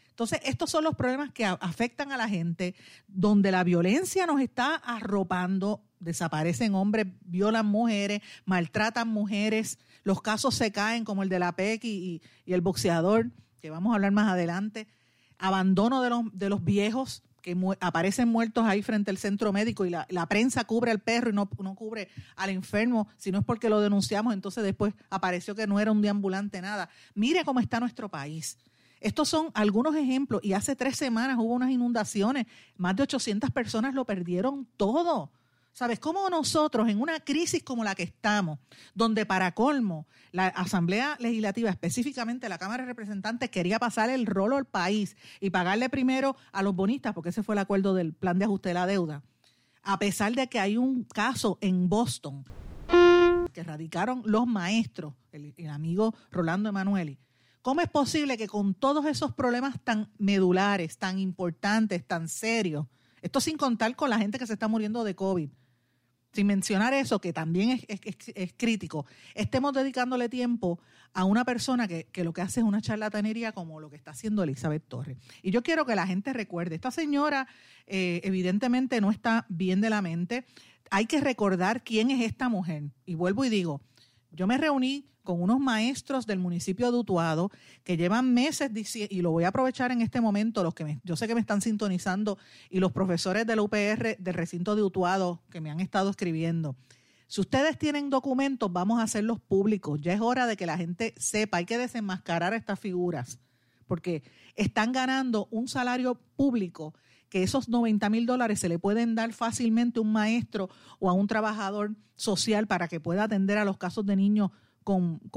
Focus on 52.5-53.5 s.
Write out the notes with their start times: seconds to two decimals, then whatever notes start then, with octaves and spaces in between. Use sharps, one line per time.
52.90 F4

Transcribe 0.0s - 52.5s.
Entonces, estos son los problemas que afectan a la gente, donde la violencia nos está arropando, desaparecen hombres, violan mujeres, maltratan mujeres, los casos se caen como el de la PEC y, y el boxeador que vamos a hablar más adelante, abandono de los, de los viejos que aparecen muertos ahí frente al centro médico y la, prensa cubre al perro y no, no, cubre al enfermo, si no es porque lo denunciamos, entonces después apareció que no era un deambulante, nada. Mire cómo está nuestro país. Estos son algunos ejemplos y hace tres semanas hubo unas inundaciones, más de 800 personas lo perdieron todo. ¿Sabes cómo nosotros en una crisis como la que estamos, donde para colmo la Asamblea Legislativa, específicamente la Cámara de Representantes, quería pasar el rolo al país y pagarle primero a los bonistas, porque ese fue el acuerdo del plan de ajuste de la deuda, a pesar de que hay un caso en Boston